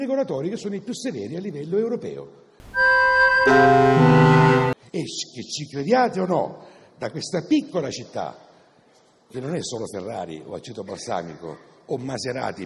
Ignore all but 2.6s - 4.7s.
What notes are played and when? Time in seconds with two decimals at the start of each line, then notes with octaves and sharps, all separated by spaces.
2.75 C5 B5 G6
3.47 C3 G#4 F5
3.97 D#3 B3 B4 A5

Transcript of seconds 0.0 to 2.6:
regolatori che sono i più severi a livello europeo.